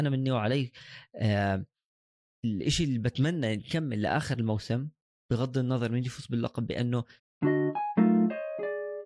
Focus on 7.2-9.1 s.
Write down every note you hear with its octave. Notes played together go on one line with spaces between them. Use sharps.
D3 F#4 D#5
G#5
F#3 A3 D#4 F4 A4 A#4
C5 C#5 D#5
G#4 D5